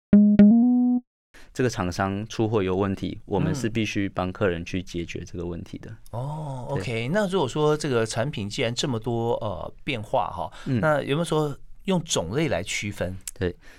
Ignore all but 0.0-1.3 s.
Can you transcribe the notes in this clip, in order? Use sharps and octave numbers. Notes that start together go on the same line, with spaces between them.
G#3
G#3
A#3
B3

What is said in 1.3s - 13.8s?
这个厂商出货有问题，我们是必须帮客人去解决这个问题的。哦，OK，那如果说这个产品既然这么多呃变化哈，那有没有说？用种类来区分，对。